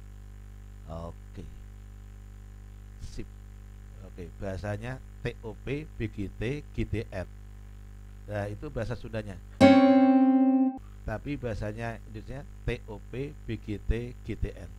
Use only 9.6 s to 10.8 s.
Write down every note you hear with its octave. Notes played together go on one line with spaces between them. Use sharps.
C4 C#4 C#5